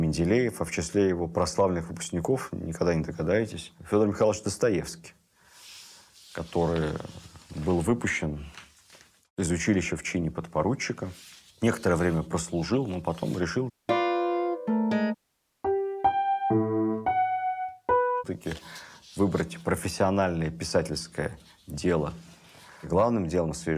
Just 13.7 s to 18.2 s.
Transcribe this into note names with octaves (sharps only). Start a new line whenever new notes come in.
F4 B4 C5 D5
A3 A#4
G#3
G4
G5
A2
F#5
B4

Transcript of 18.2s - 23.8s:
таки выбрать профессиональное писательское дело. Главным делом своей